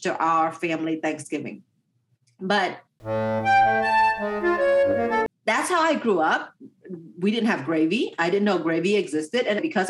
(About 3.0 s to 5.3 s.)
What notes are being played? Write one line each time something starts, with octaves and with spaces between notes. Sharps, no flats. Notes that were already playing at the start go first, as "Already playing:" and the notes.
A2
G5
A3
A5
G#3
F4
C#5
G2
A#3
A4